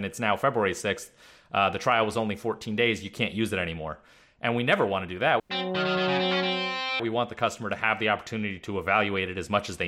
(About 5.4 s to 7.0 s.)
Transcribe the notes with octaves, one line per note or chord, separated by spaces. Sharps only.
F#3 C4
D#3
D#3
D#3
C#3
C4
C#4
C4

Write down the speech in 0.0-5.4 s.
it's now February 6th. Uh, the trial was only 14 days. You can't use it anymore." And we never want to do that.